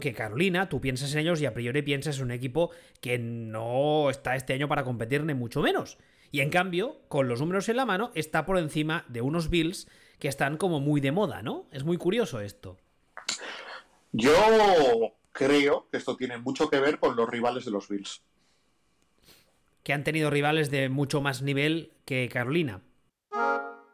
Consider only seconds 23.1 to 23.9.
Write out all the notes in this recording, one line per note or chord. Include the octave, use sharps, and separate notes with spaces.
A#3 C#4 G#4 A#4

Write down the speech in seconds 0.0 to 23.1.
que Carolina, tú piensas en ellos y a priori piensas en un equipo que no está este año para competir ni mucho menos. Y en cambio, con los números en la mano, está por encima de unos Bills que están como muy de moda, ¿no? Es muy curioso esto. Yo creo que esto tiene mucho que ver con los rivales de los Bills. Que han tenido rivales de mucho más nivel que Carolina.